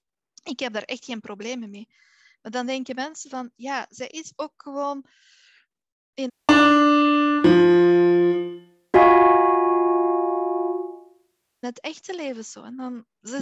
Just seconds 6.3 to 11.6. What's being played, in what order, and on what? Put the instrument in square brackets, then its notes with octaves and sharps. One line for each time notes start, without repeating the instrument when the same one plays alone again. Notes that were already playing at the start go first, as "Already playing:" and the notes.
[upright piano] D4
F3
[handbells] F4 F#4 D#5 F5 G#5 B5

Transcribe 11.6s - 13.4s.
het echte leven zo. En dan, ze